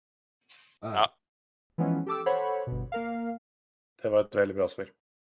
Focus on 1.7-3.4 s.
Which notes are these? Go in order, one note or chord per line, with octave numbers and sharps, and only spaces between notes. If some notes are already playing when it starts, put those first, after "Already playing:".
E3 F3 G#3 B3 C#4
G4 A4 D6 E6
A4 C5 C#5 F#5 B5
G1 B2
A#3 A#4 F5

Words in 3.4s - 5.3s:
Det var et veldig bra spill.